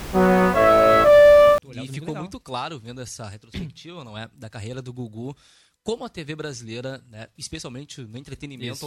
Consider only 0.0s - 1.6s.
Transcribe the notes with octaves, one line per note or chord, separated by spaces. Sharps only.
F#3 B3
A1 C#5 E5
D5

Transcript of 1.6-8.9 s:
E ficou legal. muito claro vendo essa retrospectiva, não é, da carreira do Gugu, como a TV brasileira, né, especialmente no entretenimento Isso.